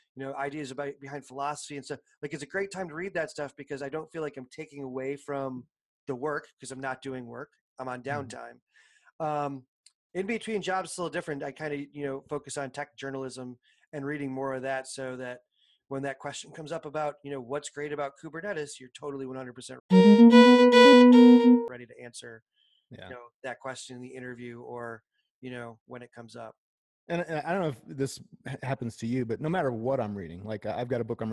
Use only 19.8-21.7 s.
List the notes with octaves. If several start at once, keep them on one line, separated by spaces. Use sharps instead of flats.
F#3 A#4
G#3
A#3
A#3 B4
B3
B3
A#3 B4
C#4
B3
A#4
B3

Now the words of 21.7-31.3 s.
ready to answer Yeah. you know that question in the interview or you know when it comes up and, I don't know if this happens to you, but no matter what I'm reading, like I've got a book I'm